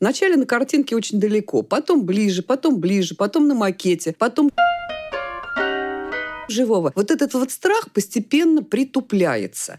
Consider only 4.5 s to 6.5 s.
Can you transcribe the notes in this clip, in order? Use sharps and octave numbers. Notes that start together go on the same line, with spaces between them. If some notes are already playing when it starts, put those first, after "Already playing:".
F5
D#5
F4 C#5 D5
F6
C#4 D#4 G4 F#5
D#4 B4 D#5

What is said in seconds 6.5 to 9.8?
живого. Вот этот вот страх постепенно притупляется.